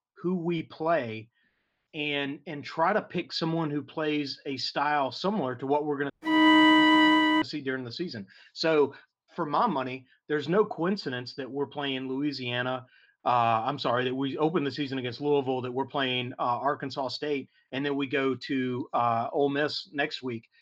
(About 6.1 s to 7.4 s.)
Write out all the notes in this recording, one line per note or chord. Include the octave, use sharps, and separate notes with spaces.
D#4 B5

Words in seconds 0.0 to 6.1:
who we play and and try to pick someone who plays a style similar to what we're going